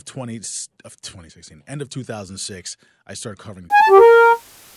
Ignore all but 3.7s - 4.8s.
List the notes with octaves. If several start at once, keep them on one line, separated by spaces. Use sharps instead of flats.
G#5
A5
G4
A#4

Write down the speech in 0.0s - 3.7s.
20 of 2016, end of 2006, I started covering